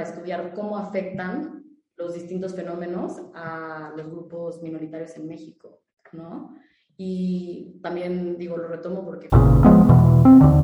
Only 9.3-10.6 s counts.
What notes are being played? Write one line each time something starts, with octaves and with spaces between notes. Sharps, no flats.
G#1 E2 A#2 C#3
E1 F3 G#3 B3
E2 B2 E3
C4
D#2 D3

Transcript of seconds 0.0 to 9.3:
estudiar cómo afectan los distintos fenómenos a los grupos minoritarios en México, ¿no? Y también digo, lo retomo porque